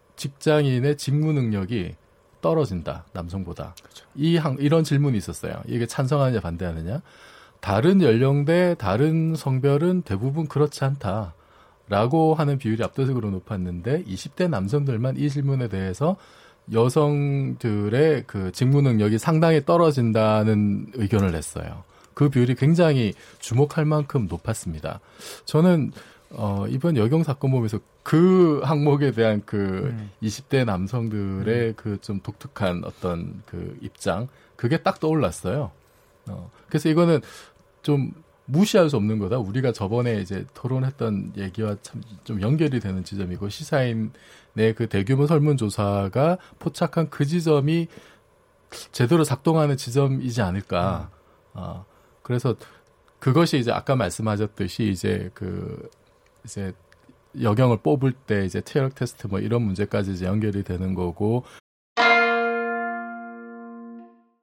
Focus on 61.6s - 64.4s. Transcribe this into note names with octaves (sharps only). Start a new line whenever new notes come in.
A#3 E4 F4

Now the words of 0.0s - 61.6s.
직장인의 직무 능력이 떨어진다 남성보다 그렇죠. 이 한, 이런 질문이 있었어요. 이게 찬성하느냐 반대하느냐. 다른 연령대 다른 성별은 대부분 그렇지 않다. 라고 하는 비율이 압도적으로 높았는데 20대 남성들만 이 질문에 대해서 여성들의 그 직무 능력이 상당히 떨어진다는 의견을 냈어요. 그 비율이 굉장히 주목할 만큼 높았습니다. 저는 어, 이번 여경 사건 보면서 그 항목에 대한 그 음. 20대 남성들의 음. 그좀 독특한 어떤 그 입장, 그게 딱 떠올랐어요. 어, 그래서 이거는 좀 무시할 수 없는 거다. 우리가 저번에 이제 토론했던 얘기와 참 좀 연결이 되는 지점이고 시사인의 그 대규모 설문조사가 포착한 그 지점이 제대로 작동하는 지점이지 않을까. 음. 어, 그래서 그것이 이제 아까 말씀하셨듯이 이제 그 이제 여경을 뽑을 때 이제 체력 테스트 뭐 이런 문제까지 이제 연결이 되는 거고